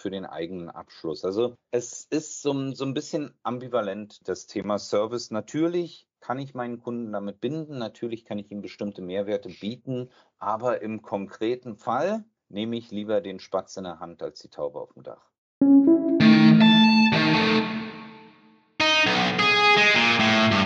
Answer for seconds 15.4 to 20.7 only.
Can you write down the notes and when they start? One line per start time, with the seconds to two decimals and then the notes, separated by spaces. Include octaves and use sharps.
15.62 C#4
15.87 E4
16.20 D#3 A3
16.62 A5
17.12 D#2 D#3
17.34 A3 D#4
18.80 D#4
19.06 B1
19.39 G#4
19.77 G#3
19.95 A#2
20.20 A2
20.51 G2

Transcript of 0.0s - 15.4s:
für den eigenen Abschluss. Also es ist so, so ein bisschen ambivalent, das Thema Service. Natürlich kann ich meinen Kunden damit binden, natürlich kann ich ihm bestimmte Mehrwerte bieten, aber im konkreten Fall nehme ich lieber den Spatz in der Hand als die Taube auf dem Dach.